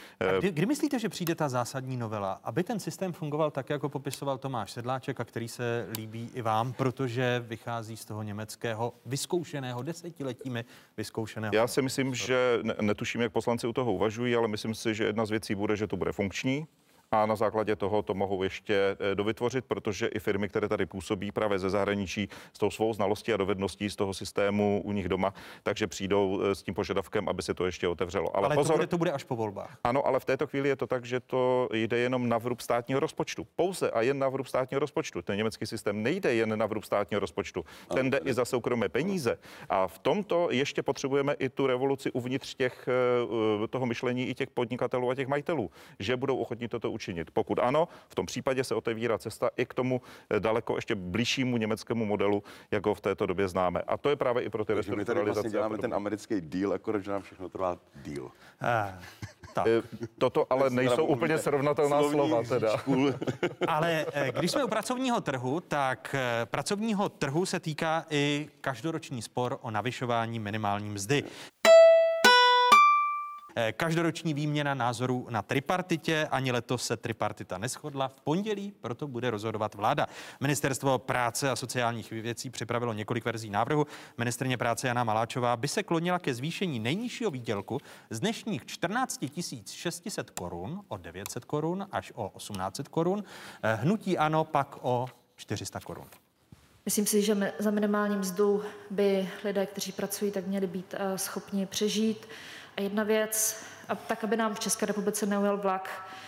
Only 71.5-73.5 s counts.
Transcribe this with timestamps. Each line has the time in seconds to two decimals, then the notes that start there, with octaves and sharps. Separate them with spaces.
71.65 E5
72.24 B4
72.72 D6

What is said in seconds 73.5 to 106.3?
Každoroční výměna názorů na tripartitě, ani letos se tripartita neschodla. V pondělí proto bude rozhodovat vláda. Ministerstvo práce a sociálních věcí připravilo několik verzí návrhu. Ministrně práce Jana Maláčová by se klonila ke zvýšení nejnižšího výdělku z dnešních 14 600 korun o 900 korun až o 1800 korun. Eh, hnutí ano pak o 400 korun. Myslím si, že za minimální mzdu by lidé, kteří pracují, tak měli být eh, schopni přežít. A jedna věc, a tak, aby nám v České republice neujel vlak,